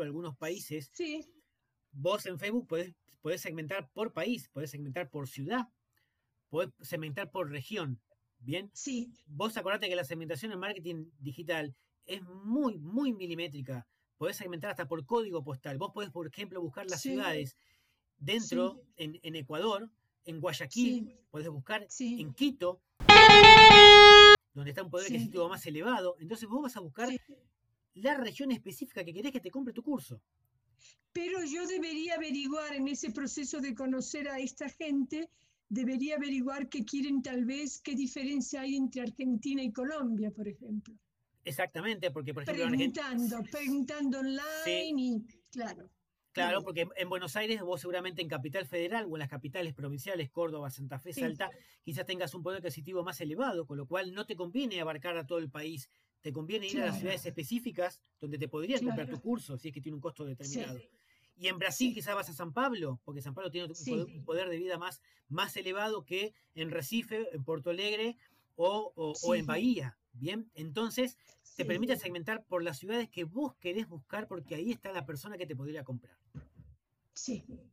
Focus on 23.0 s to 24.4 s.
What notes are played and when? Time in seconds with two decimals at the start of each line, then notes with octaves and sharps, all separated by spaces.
23.10 G#4
23.16 A4
23.29 G#4
23.44 A4
23.57 A4
23.71 G#4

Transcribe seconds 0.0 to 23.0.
o algunos países, sí. vos en Facebook podés, podés segmentar por país, podés segmentar por ciudad, podés segmentar por región. ¿Bien? Sí. Vos acordate que la segmentación en marketing digital es muy, muy milimétrica. podés segmentar hasta por código postal. Vos podés, por ejemplo, buscar las ciudades dentro, en, Ecuador, en Guayaquil, podés buscar en Quito,